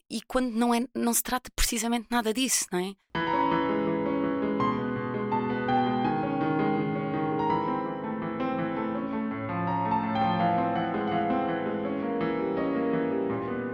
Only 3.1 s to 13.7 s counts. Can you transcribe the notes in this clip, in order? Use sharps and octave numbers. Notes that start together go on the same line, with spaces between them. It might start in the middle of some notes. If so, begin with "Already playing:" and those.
E3 B5
A#5
C#4
B5
E3
G#3
E3
C#4
E3
G#3
B2 C6
B3
B2
G#3
B2 A5
B3
B2 G5
G#3
D#3 G#5
C#4
D#3
G#3
D#3
C#4
D#3
G#3
A#5
E3 B5
C4
E3
A3
E3
C4
E3
A3
C#4
A3
A2
F3
C#4 A#5
A3
A5
A2
G5
F3
E3 F5
C4
E3 F#5
G#3
F#5
E3 F5
C4
E3
G#3
C#4
A#3
E3
G3
C#4 D#5
A#3
E3
G3
A#2
B3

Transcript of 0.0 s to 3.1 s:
E quando não, é, não se trata precisamente nada disso, não é?